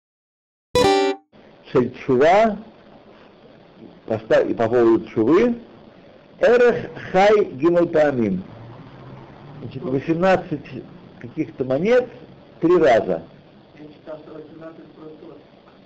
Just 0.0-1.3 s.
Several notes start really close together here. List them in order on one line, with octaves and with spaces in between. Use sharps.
B4 C#4 D4 G4